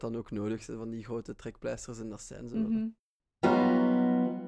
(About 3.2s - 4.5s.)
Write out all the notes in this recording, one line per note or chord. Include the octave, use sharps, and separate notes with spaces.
F#3 G3 B3 D#4 F4 G4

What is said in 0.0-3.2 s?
dan ook nodig, van die grote trekpleisters en dat zijn ze. Mhm.